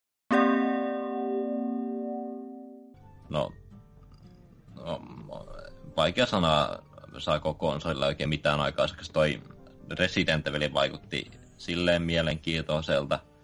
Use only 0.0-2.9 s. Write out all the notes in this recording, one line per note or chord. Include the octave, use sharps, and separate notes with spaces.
A#3 C4 G4 D5 F#5